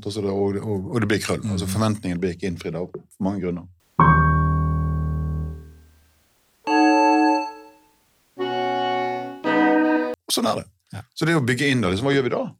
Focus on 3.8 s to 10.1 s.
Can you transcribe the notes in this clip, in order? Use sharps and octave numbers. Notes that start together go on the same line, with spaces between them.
D#1 C#6 G6
D#4 A4 C#5 F#5 A5
B2 C#4 F#4
C#3 G3 B3 D#4
B3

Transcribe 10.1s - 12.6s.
Og sånn er det. Ja. Så det å bygge inn da, liksom, hva gjør vi da?